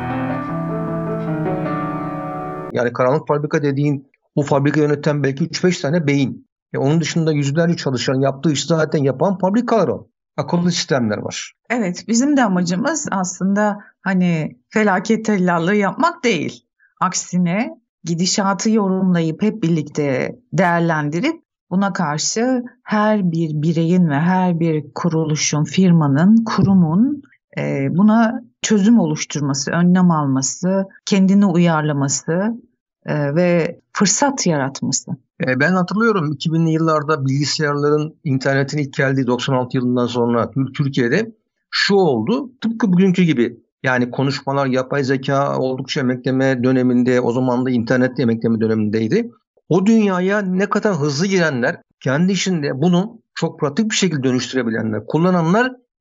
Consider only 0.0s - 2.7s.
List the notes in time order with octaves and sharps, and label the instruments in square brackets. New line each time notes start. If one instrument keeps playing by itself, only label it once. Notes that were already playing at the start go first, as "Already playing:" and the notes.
Already playing: [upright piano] E2 B2
C4
D4
E3
A3
E3
A3
D#3
F#3
D4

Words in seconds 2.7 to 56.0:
Yani karanlık fabrika dediğin bu fabrika yöneten belki 3-5 tane beyin. E, onun dışında yüzlerce çalışan yaptığı işi zaten yapan fabrikalar o. Akıllı sistemler var. Evet bizim de amacımız aslında hani felaket tellallığı yapmak değil. Aksine gidişatı yorumlayıp hep birlikte değerlendirip buna karşı her bir bireyin ve her bir kuruluşun, firmanın, kurumun e, buna çözüm oluşturması, önlem alması, kendini uyarlaması e, ve fırsat yaratması. E, ben hatırlıyorum 2000'li yıllarda bilgisayarların internetin ilk geldiği 96 yılından sonra Türkiye'de şu oldu. Tıpkı bugünkü gibi yani konuşmalar yapay zeka oldukça emekleme döneminde o zaman da internet emekleme dönemindeydi. O dünyaya ne kadar hızlı girenler kendi işinde bunu çok pratik bir şekilde dönüştürebilenler, kullananlar